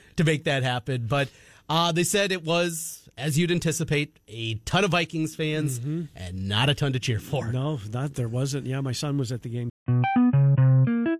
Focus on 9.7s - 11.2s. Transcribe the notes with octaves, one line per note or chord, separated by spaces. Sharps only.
B2
G5
B3
C#3
C3
A#3
E4